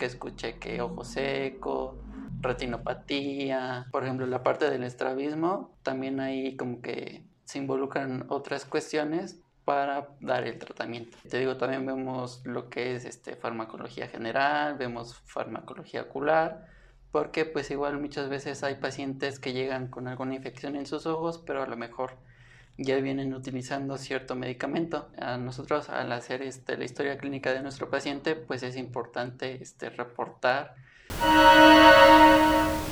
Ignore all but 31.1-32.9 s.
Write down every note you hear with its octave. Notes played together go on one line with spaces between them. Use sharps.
D#4 C#5 E5 A#5 F#6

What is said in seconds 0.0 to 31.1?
que escuche que ojo seco, retinopatía, por ejemplo, la parte del estrabismo, también hay como que se involucran otras cuestiones para dar el tratamiento. Te digo, también vemos lo que es este, farmacología general, vemos farmacología ocular, porque pues igual muchas veces hay pacientes que llegan con alguna infección en sus ojos, pero a lo mejor ya vienen utilizando cierto medicamento. A nosotros al hacer este, la historia clínica de nuestro paciente, pues es importante este, reportar